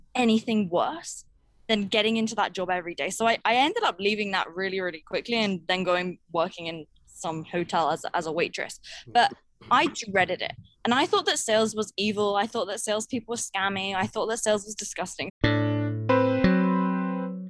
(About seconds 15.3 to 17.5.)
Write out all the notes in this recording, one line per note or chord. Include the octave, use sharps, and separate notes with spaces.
A2 D4
C4 B4 C5
F#3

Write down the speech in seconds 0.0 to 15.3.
anything worse than getting into that job every day. So I, I ended up leaving that really, really quickly and then going working in some hotel as, as a waitress. But I dreaded it. And I thought that sales was evil. I thought that salespeople were scammy. I thought that sales was disgusting.